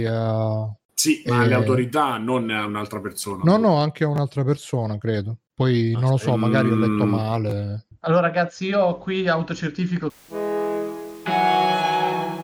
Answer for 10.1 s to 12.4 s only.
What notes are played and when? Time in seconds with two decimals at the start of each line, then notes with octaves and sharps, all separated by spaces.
10.32 E3 G#3
11.27 D#3 E3 F#3 F#4 G#5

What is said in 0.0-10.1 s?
eh, Sì, ma Eh. alle autorità, non a un'altra persona. No, no, anche a un'altra persona, credo. Poi non lo so, magari ho letto Mm. male. Allora, ragazzi, io qui autocertifico